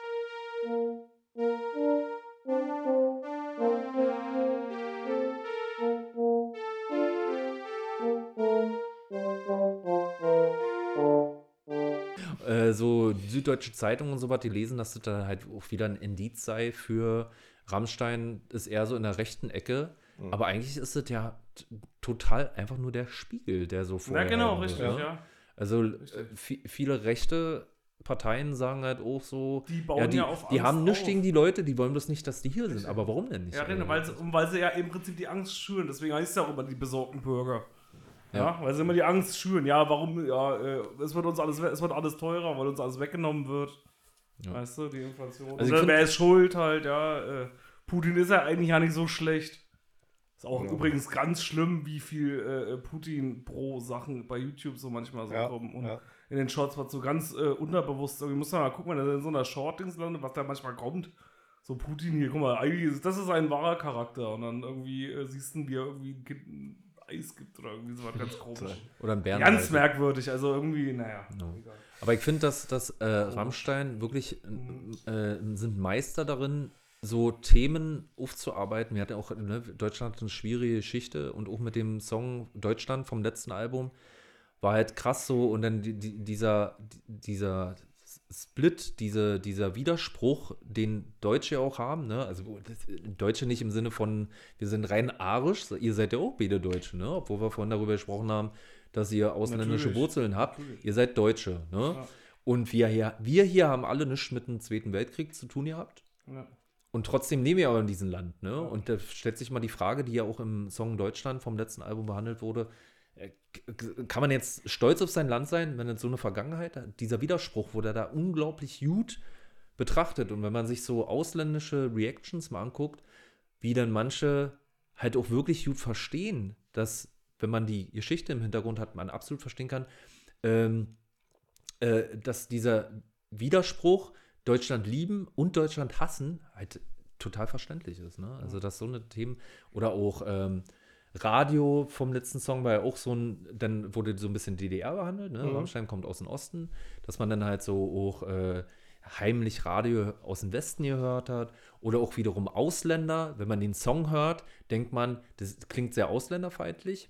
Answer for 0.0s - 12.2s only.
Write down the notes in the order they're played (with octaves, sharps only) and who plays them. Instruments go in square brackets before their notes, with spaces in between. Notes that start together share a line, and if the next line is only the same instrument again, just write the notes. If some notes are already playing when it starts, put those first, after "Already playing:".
Already playing: [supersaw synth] A#4
A#4
[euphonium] A#3
[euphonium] A#3 [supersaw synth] A#4
[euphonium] D4
[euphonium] C4 [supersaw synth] D4
[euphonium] C4
[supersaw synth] D4
[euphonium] A#3 [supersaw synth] C4
[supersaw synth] A#3 [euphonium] C4
[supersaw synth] A#3 [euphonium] C4
[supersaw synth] G4
[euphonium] C4 [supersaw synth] A4
[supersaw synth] A#4
[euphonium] A#3
A#3
[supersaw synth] A4
[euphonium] D4 [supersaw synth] F4
[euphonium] C4 [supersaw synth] G4
[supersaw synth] A4
[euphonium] A#3
[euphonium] A3 [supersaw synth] A#4
[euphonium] G3 [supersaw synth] C5
[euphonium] G3
[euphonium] F3 [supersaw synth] C5
[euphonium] E3 [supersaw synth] A#4
[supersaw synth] F4
[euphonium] D3
[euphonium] D3 [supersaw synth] G4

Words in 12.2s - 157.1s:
äh, so Süddeutsche Zeitung und so was, die lesen, dass das dann halt auch wieder ein Indiz sei für Rammstein, ist eher so in der rechten Ecke. Aber eigentlich ist es ja total einfach nur der Spiegel, der so vor. Ja, genau, richtig, ja. Ne? Also äh, vi- viele rechte Parteien sagen halt auch so, Die bauen ja, die, ja auf die Angst haben nichts gegen die Leute, die wollen bloß nicht, dass die hier sind. Aber warum denn nicht? Ja, genau, weil sie, weil sie ja im Prinzip die Angst schüren. Deswegen heißt es ja auch immer die besorgten Bürger. Ja, weil sie immer die Angst schüren. Ja, warum? Ja, äh, es wird uns alles, es wird alles teurer, weil uns alles weggenommen wird. Ja. Weißt du, die Inflation. Also Oder wer ist schuld halt, ja. Äh, Putin ist ja eigentlich ja nicht so schlecht. Ist auch Ja. übrigens ganz schlimm, wie viel äh, Putin pro Sachen bei YouTube so manchmal so Ja, kommen. Und ja. in den Shorts wird so ganz äh, unterbewusst. Irgendwie muss man mal gucken, wenn er in so einer Short-Dings landet, was da manchmal kommt. So Putin hier, guck mal, eigentlich ist das ist ein wahrer Charakter. Und dann irgendwie äh, siehst du, wie er irgendwie ein Kind ein Eis gibt oder irgendwie so was ganz komisch. Oder ein Bären. Ganz merkwürdig, also irgendwie, naja. No. egal. Aber ich finde, dass, dass äh, Rammstein wirklich äh, sind Meister darin, so Themen aufzuarbeiten. Wir hatten auch, ne, Deutschland hat eine schwierige Geschichte und auch mit dem Song Deutschland vom letzten Album war halt krass so und dann die, die, dieser, dieser Split, diese, dieser Widerspruch, den Deutsche auch haben, ne? Also Deutsche nicht im Sinne von, wir sind rein arisch, ihr seid ja auch beide Deutsche, ne? Obwohl wir vorhin darüber gesprochen haben, dass ihr ausländische Natürlich. Wurzeln habt. Natürlich. Ihr seid Deutsche, ne? Ja. Und wir hier, wir hier haben alle nichts mit dem Zweiten Weltkrieg zu tun gehabt. Ja. Und trotzdem leben wir aber in diesem Land, ne? Und da stellt sich mal die Frage, die ja auch im Song Deutschland vom letzten Album behandelt wurde. äh, Kann man jetzt stolz auf sein Land sein, wenn es so eine Vergangenheit hat? Dieser Widerspruch wurde da unglaublich gut betrachtet. Und wenn man sich so ausländische Reactions mal anguckt, wie dann manche halt auch wirklich gut verstehen, dass, wenn man die Geschichte im Hintergrund hat, man absolut verstehen kann, ähm, äh, dass dieser Widerspruch Deutschland lieben und Deutschland hassen halt total verständlich ist. Ne? Also, dass so eine Themen oder auch ähm, Radio vom letzten Song war ja auch so ein, dann wurde so ein bisschen DDR behandelt. Ne? Rammstein kommt aus dem Osten, dass man dann halt so auch äh, heimlich Radio aus dem Westen gehört hat oder auch wiederum Ausländer. Wenn man den Song hört, denkt man, das klingt sehr ausländerfeindlich.